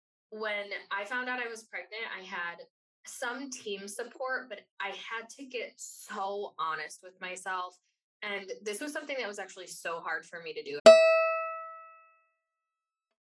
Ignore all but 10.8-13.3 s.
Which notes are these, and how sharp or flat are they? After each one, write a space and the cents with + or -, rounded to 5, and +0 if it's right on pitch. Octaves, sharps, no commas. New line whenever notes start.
E5 -20